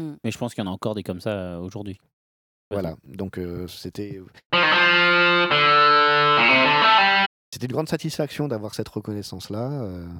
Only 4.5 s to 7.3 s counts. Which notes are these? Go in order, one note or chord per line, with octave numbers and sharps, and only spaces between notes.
F3
D#3
F3
D3
A#2
C3
D3
A3
G3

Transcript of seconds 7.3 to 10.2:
c'était une grande satisfaction d'avoir cette reconnaissance là.